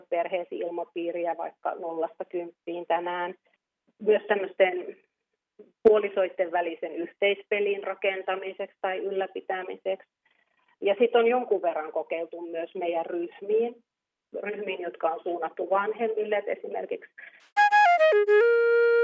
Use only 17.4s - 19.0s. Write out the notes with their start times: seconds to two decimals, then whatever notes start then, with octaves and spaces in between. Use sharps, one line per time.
17.57 G#5
17.71 G#5
17.86 F5
17.99 D#5
18.12 G#4
18.27 G#4
18.41 A#4